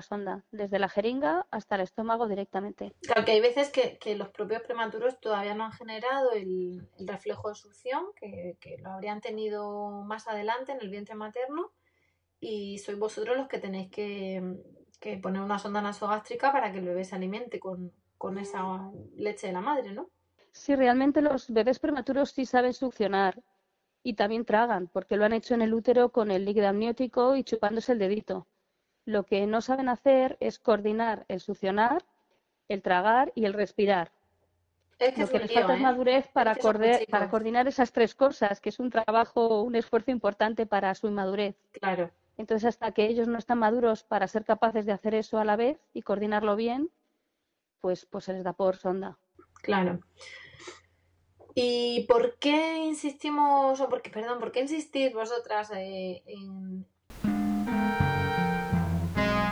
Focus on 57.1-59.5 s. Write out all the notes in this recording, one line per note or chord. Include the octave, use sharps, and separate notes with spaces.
G#3 D4
G#3 B3 A4 A#4 G5
F#2 C#3
F3
F2 E3 F3
B1 F#3 G#3 C4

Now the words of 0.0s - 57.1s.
sonda, desde la jeringa hasta el estómago directamente. Claro que hay veces que, los propios prematuros todavía no han generado el, reflejo de succión, que, lo habrían tenido más adelante en el vientre materno, y sois vosotros los que tenéis que, poner una sonda nasogástrica para que el bebé se alimente con, con esa leche de la madre, ¿no? Sí, realmente los bebés prematuros sí saben succionar y también tragan, porque lo han hecho en el útero con el líquido amniótico y chupándose el dedito. Lo que no saben hacer es coordinar el succionar el tragar y el respirar. Es que Lo es que les falta es ¿eh? madurez para, Es que chicos. para coordinar esas tres cosas, que es un trabajo, un esfuerzo importante para su inmadurez. Claro. Entonces, hasta que ellos no están maduros para ser capaces de hacer eso a la vez y coordinarlo bien, pues, pues se les da por sonda. Claro. ¿Y por qué insistimos, o por qué, perdón, por qué insistís vosotras eh, en,